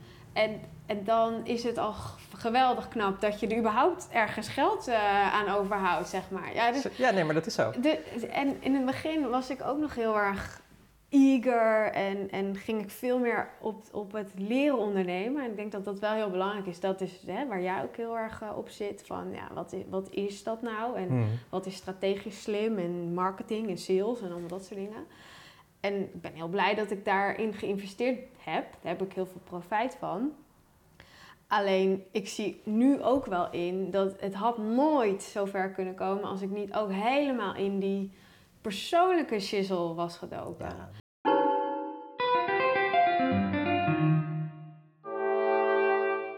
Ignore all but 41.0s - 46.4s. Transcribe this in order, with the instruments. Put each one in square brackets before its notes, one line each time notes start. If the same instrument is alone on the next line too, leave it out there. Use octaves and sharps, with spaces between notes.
[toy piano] C#4 D#4 E4 G4 B4 C#5
[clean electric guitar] B4
F4
G4
C5
G4
F5
F4
C4
G2
D4
F4
D#3
[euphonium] A2 [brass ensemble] G4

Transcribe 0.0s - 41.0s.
en, en dan is het al geweldig knap dat je er überhaupt ergens geld uh, aan overhoudt, zeg maar. Ja, dus, ja, nee, maar dat is zo. De, en in het begin was ik ook nog heel erg eager en, en ging ik veel meer op, op het leren ondernemen. En ik denk dat dat wel heel belangrijk is. Dat is hè, waar jij ook heel erg uh, op zit. Van ja, wat is, wat is dat nou? En hmm. wat is strategisch slim en marketing en sales en allemaal dat soort dingen. En ik ben heel blij dat ik daarin geïnvesteerd heb. Daar heb ik heel veel profijt van. Alleen ik zie nu ook wel in dat het had nooit zo ver kunnen komen als ik niet ook helemaal in die persoonlijke shizzle was gedoken.